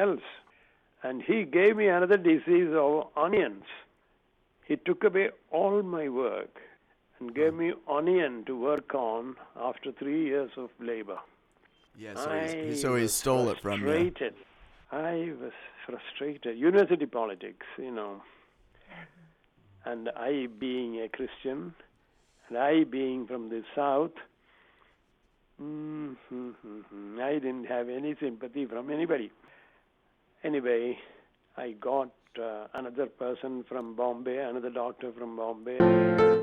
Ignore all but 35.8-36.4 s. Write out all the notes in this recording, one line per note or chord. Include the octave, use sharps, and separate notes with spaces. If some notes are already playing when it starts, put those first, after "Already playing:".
Already playing: A2 F3 C4 F4
A4